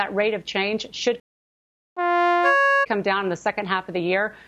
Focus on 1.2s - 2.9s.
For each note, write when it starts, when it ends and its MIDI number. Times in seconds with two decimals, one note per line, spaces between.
1.99 2.50 65
2.44 2.83 73